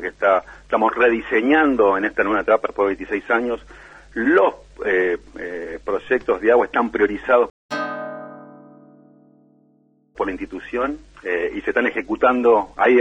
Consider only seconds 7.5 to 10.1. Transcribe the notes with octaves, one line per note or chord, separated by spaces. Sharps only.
D3 G#3 B3 D#4 E4